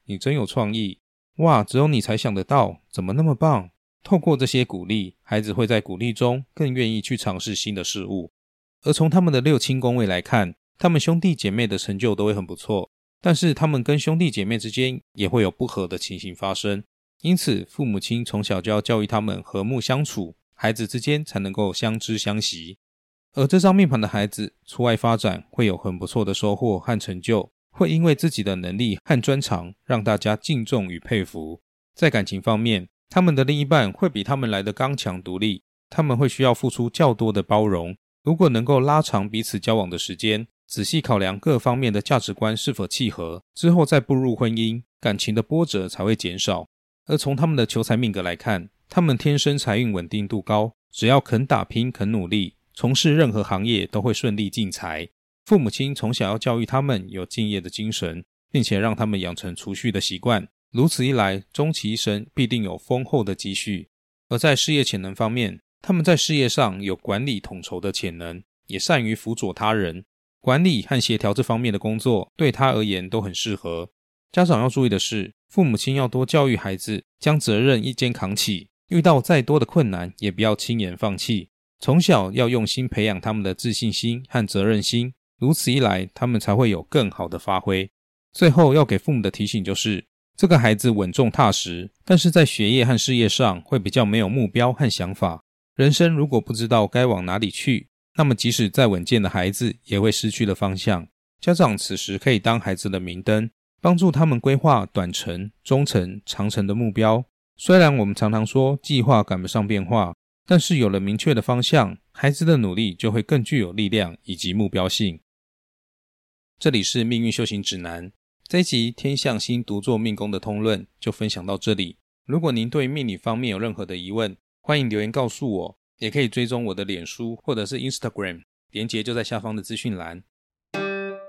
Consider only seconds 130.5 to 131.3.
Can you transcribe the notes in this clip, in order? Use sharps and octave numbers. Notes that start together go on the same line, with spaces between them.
G3